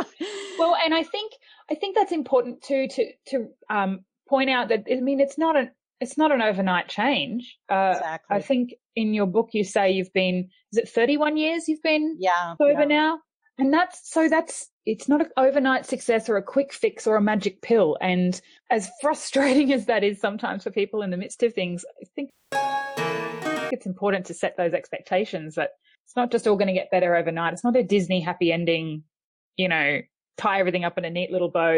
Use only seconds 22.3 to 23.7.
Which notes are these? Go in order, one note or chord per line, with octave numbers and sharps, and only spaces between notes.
C#5 G#5
E3 A#3 A4
D#4 F#4
A#3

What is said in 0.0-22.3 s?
well, and I think, I think that's important too, to, to, um, point out that, I mean, it's not an, it's not an overnight change. Uh, exactly. I think in your book you say you've been, is it 31 years you've been yeah, sober yeah. now? And that's, so that's, it's not an overnight success or a quick fix or a magic pill. And as frustrating as that is sometimes for people in the midst of things, I think